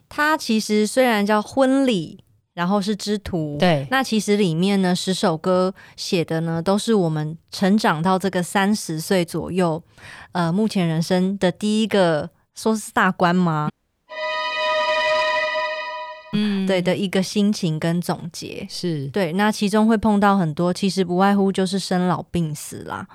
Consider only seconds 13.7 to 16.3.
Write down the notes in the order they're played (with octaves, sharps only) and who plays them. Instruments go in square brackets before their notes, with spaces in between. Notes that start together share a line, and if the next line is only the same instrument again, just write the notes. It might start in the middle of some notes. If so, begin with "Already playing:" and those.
[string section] D#5 B5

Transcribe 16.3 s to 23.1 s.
嗯，对的一个心情跟总结是对。那其中会碰到很多，其实不外乎就是生老病死啦。